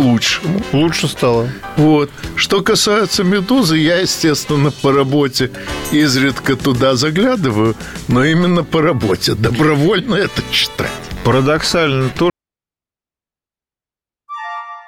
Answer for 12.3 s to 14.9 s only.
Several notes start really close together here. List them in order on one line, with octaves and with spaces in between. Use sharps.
D6 A#5 A5 F5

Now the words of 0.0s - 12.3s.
лучшему. Лучше стало. Вот. Что касается «Медузы», я, естественно, по работе изредка туда заглядываю, но именно по работе. Добровольно это читать. Парадоксально то,